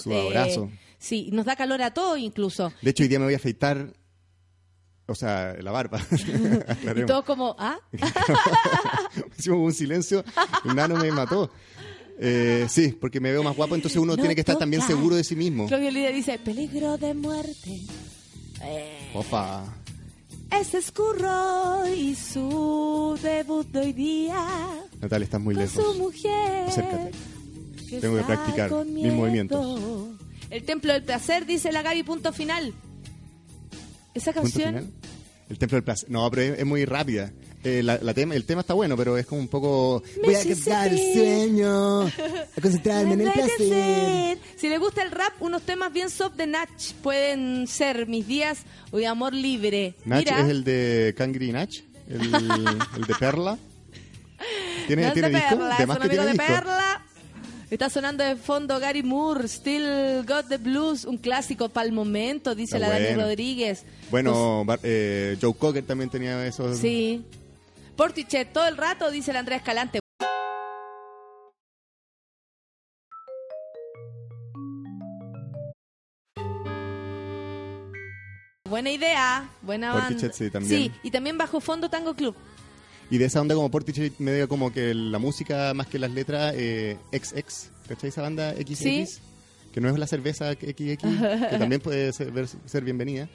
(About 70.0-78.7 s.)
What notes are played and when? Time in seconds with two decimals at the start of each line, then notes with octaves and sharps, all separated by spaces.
70.20 G#4 C5 F#5 G#5
73.11 E6
73.28 C5
73.50 D#5
73.75 A#4
73.95 A#2
74.31 A#2
74.55 C#4
74.85 G3
75.01 E5
75.21 A#2
75.34 C#3
75.54 D5
76.37 G2 G4 G#4 A5
76.65 A3 D4 D#6 G#6
77.94 G6 B6 C#7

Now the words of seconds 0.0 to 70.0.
eh, Sudadorazo. sí, nos da calor a todos incluso. De hecho, hoy día me voy a afeitar, o sea, la barba. Y todos como, ¿ah? Hicimos un silencio, el nano me mató. Eh, sí, porque me veo más guapo, entonces uno No tiene que estar también seguro de sí mismo. Claudio Lidia dice, peligro de muerte. Opa. Es Curro y su debut de hoy día Natalia, estás muy con lejos. su mujer. Acércate. Tengo que practicar mis movimientos. El templo del placer, dice la Gaby, punto final. Esa ¿Punto canción, final? El templo del placer. No, pero es, es muy rápida. Eh, la, la tema, el tema está bueno, pero es como un poco... Voy a captar el sueño, a concentrarme en el placer. Si le gusta el rap, unos temas bien soft de Natch pueden ser Mis días o de amor libre. Nach Mira, es el de Kangri Nach, el, el de Perla. ¿Tiene, no ¿tiene de disco? Perla, De más un que amigo tiene de disco. Perla. Está sonando de fondo Gary Moore, Still Got the Blues, un clásico para el momento, dice Está la Dani bueno. Rodríguez. Bueno, Bar- eh, Joe Cocker también tenía esos... Pues, sí. Portichet todo el rato, dice la Andrea Escalante.